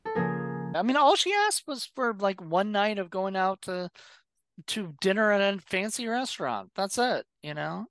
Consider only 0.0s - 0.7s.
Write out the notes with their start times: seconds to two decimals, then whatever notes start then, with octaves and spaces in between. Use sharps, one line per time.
0.05 A4
0.15 C#3 F3 A#3 G#4 A#4